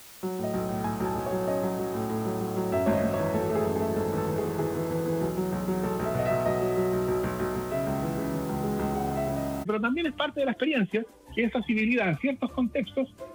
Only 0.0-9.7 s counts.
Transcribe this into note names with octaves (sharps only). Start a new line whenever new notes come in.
F#3
A2 D#5
B1
A2
A2 G#5
B1
A5
B1
C#5
F#3
C#4 D#5
F#3
F#3
A2
A2
F#3
F#3
F#3
F#2 E5
G#1 C#5
D#5
G#1
E3 C#5
G#1 A4
A3
G#4
F#2
A3 G#4
G#1 A4
E3 A4
E3
G#4
E3
E3 G#4
E3
E3
E3
B1
F#3
B1
F#3
B1 A4
B1 E5
B2 D#5
B2 E5
B1 D#5
F#3
F#3
B1
B1
B1
B1
B1
C#3 E5
C#2
E3
C#3
E3
C#2
G#3
C#2
C#3 F#5
C#2 E5
C#3
D#5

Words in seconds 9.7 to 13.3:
pero también es parte de la experiencia que esa civilidad en ciertos contextos